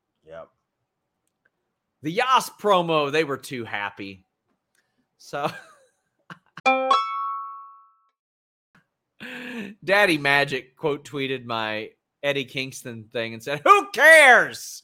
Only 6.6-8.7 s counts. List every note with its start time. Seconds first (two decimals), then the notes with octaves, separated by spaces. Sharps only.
6.66 C4
6.91 C#6 E6